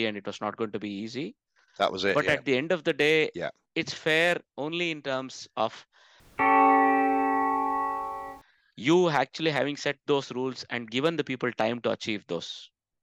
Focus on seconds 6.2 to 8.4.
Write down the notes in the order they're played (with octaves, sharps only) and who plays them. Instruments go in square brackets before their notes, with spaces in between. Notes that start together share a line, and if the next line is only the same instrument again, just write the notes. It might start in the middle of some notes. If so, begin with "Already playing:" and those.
[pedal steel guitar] C#4 G4 A4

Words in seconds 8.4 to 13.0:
you actually having set those rules and given the people time to achieve those